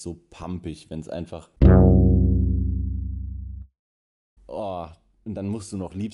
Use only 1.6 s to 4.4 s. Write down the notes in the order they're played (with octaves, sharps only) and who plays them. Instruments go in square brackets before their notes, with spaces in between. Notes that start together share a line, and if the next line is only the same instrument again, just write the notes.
[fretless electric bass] C2 F#2